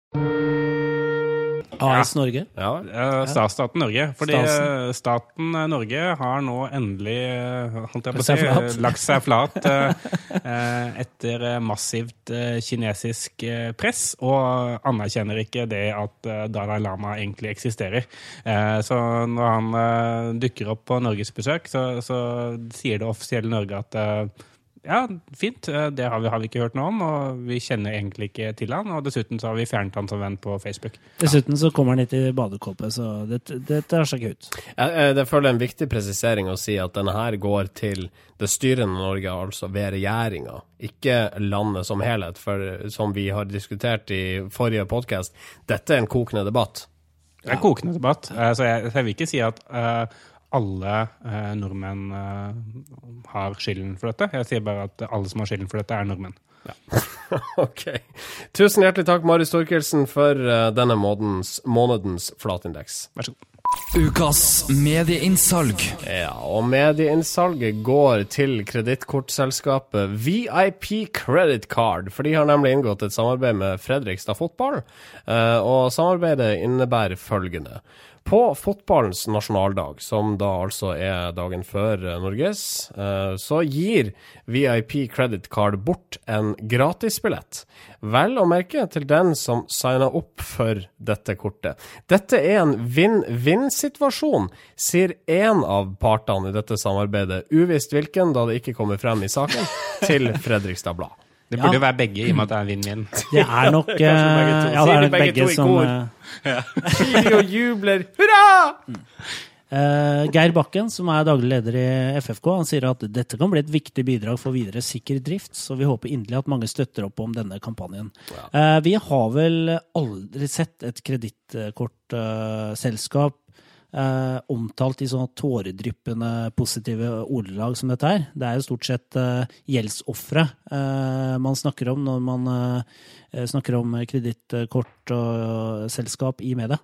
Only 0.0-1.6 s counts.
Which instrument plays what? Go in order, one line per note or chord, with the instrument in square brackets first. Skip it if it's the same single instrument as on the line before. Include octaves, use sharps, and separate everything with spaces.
[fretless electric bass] D3 [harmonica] A#4